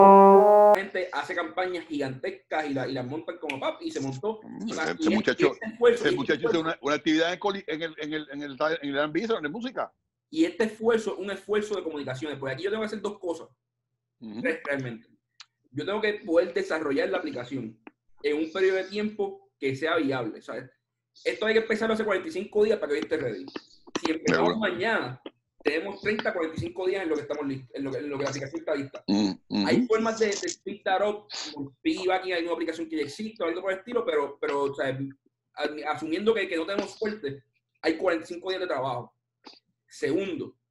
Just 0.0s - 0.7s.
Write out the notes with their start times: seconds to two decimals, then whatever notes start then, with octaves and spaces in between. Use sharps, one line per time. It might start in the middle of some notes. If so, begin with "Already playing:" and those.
Already playing: G3
0.36 G#3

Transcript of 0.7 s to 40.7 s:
gente hace campañas gigantescas y, la, y las montan como pap y se montó. Mm, ese, muchacho, este muchacho una, una, actividad en, el, en, el, en, el, en el en el música. Y este esfuerzo es un esfuerzo de comunicaciones. Porque aquí yo tengo que hacer dos cosas. Realmente. Yo tengo que poder desarrollar la aplicación en un periodo de tiempo que sea viable. ¿sabes? Esto hay que empezar hace 45 días para que yo esté ready. Si empezamos mañana, tenemos 30, 45 días en lo que estamos listos, en lo que, en lo que la aplicación está lista. Mm, hay formas de, de speed that up, hay una aplicación que ya existe, algo por el estilo, pero, pero o sea, asumiendo que, que, no tenemos suerte, hay 45 días de trabajo. Segundo,